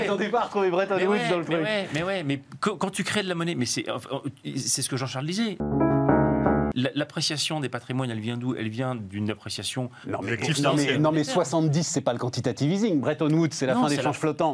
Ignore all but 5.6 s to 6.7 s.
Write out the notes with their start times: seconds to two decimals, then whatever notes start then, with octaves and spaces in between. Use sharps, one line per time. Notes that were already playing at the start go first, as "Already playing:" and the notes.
Already playing: D2
5.71 C#3
5.80 E4
5.90 C#3
6.09 D2 D#4
6.27 C#3
6.46 D2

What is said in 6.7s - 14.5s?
la- L'appréciation des patrimoines, elle vient d'où? Elle vient d'une appréciation. Non mais, non, mais, non, mais 70, c'est pas le quantitative easing. Bretton Woods, c'est la Non, fin des changes flottants.